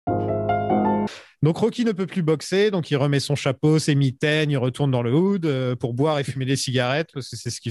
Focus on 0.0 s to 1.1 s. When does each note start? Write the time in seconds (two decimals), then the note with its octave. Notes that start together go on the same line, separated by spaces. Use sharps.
0.07 G#1 G#2 F3 G#3 F5
0.28 E5
0.49 F5
0.70 G#1 G#2 F3 G#3 F#5
0.85 A5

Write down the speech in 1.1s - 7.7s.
Donc Rocky ne peut plus boxer, donc il remet son chapeau, ses mitaines, il retourne dans le hood euh, pour boire et fumer des cigarettes parce que c'est ce qu'il